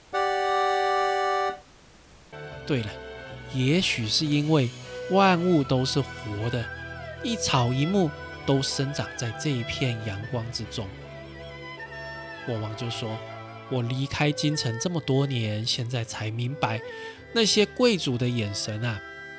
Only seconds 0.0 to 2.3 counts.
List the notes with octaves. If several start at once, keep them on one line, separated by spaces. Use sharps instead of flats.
G4 D5 F#5